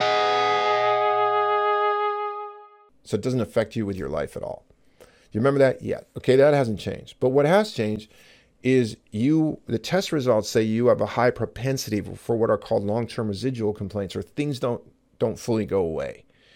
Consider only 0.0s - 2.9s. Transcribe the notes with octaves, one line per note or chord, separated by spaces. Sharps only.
G#4 D#5 F#5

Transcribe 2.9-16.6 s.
So it doesn't affect you with your life at all. Do you remember that? Yeah. Okay, that hasn't changed. But what has changed is you the test results say you have a high propensity for what are called long-term residual complaints or things don't don't fully go away.